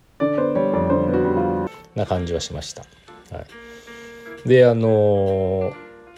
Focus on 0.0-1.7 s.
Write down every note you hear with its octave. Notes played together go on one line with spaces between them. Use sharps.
D3 D5
B3 C5
G3 C#5
F2 D5
D3 C5
B3
F#4
G3
F4